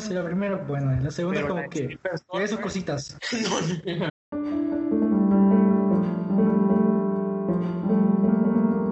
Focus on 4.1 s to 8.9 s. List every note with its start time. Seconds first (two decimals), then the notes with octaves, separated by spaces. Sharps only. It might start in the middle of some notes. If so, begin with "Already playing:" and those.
4.32 D4
4.52 E4
4.72 D4
4.91 A3
5.02 A3
5.12 G3
5.31 G3
5.51 A3
5.71 G3
5.91 F3
6.30 G3
6.38 A3
6.46 G3
6.70 A3
7.48 F3
7.83 G3
7.89 A3
8.23 A3
8.28 A#3
8.45 A3
8.54 A#3
8.72 A#3